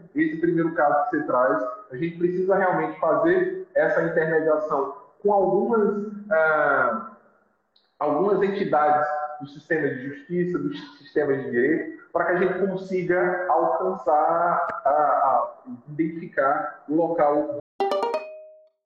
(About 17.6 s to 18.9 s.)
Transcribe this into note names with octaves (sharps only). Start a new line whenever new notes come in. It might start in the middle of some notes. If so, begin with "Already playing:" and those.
G4
D5
A#4
D#5